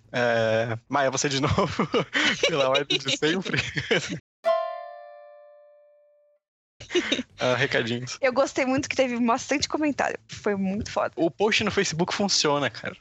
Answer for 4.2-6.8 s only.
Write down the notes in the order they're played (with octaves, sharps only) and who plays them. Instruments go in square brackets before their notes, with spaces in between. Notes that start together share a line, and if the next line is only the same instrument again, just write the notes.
[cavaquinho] D5 E5 F5 C6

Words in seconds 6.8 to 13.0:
Ah, recadinhos. Eu gostei muito que teve bastante comentário. Foi muito foda. O post no Facebook funciona, cara.